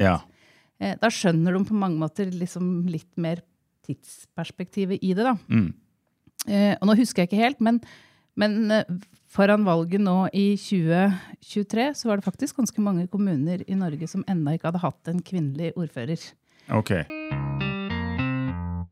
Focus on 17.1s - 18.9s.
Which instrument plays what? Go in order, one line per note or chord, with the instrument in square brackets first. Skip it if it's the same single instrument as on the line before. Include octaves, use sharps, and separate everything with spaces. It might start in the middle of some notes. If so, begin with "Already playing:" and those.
Already playing: [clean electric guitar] D#4
C#2
G3
F2 A#3
C3 C4
F2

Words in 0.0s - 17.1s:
ja. Eh, da skjønner de på mange måter liksom litt mer tidsperspektivet i det. da. Mm. Eh, og nå husker jeg ikke helt, men, men eh, foran valget nå i 2023 så var det faktisk ganske mange kommuner i Norge som ennå ikke hadde hatt en kvinnelig ordfører. Okay.